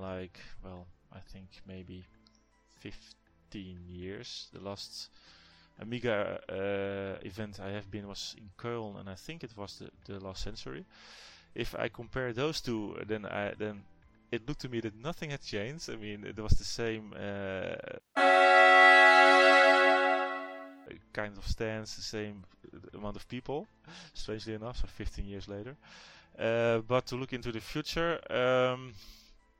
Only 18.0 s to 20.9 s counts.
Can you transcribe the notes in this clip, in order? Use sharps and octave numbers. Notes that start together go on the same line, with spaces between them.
C#4 F#4 E5